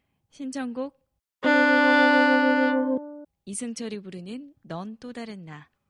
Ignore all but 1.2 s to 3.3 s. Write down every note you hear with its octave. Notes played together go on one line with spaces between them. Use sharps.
C4 D4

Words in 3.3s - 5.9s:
이승철이 부르는 넌 또 다른 나